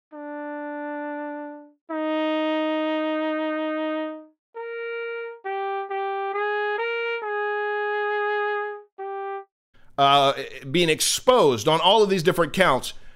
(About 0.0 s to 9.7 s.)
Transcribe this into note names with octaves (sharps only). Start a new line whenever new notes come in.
D4
D#4
A#4
G4
G4
G#4
A#4
G#4
G4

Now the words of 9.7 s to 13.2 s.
uh, being exposed on all of these different counts,